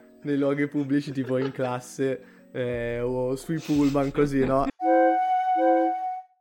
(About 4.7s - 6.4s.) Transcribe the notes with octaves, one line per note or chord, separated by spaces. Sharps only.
E4 C5 F#5
E4 C5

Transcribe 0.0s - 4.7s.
nei luoghi pubblici, tipo in classe eh, o sui pullman, così, no?